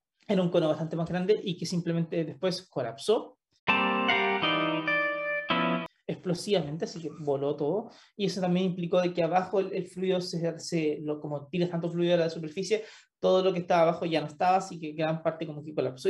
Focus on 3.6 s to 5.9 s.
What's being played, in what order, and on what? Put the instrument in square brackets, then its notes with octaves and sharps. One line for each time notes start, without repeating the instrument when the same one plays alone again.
[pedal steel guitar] G3 A#3 C4 G4 A5
G3 G4 A#4 F5 F#5
E3 D#4 D5
D5
F3 B3 C#4 E4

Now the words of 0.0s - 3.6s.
era un cono bastante más grande y que simplemente después colapsó